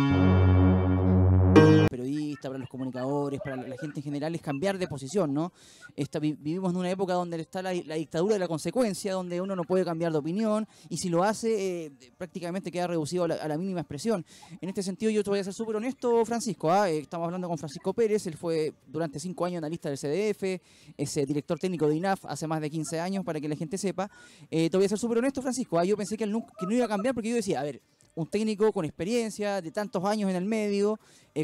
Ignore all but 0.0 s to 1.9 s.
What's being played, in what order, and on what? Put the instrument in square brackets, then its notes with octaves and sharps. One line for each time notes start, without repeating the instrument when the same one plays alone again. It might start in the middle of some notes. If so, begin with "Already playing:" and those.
Already playing: [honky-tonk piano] C#3
[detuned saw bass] F#2
[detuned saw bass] G#2 [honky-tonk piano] D#3